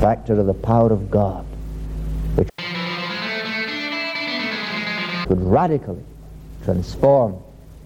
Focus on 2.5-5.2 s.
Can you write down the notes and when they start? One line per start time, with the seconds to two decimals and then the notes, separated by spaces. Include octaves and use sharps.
2.59 F3
2.75 E3
2.87 F3
2.98 F3
3.11 G#3
3.22 A3
3.46 A3
3.68 D4
3.93 E4
4.16 D4
4.28 B3
4.40 A3
4.51 G#3
4.63 G#3
4.70 F3
4.75 G#3
4.86 G#3
4.98 F3
5.09 F3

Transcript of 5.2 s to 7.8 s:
would radically transform